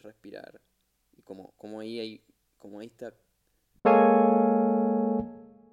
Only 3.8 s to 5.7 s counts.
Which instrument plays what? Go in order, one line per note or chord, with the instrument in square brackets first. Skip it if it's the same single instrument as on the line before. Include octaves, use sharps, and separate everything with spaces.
[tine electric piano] G#3 A#3 A4 C#5 F5 G#5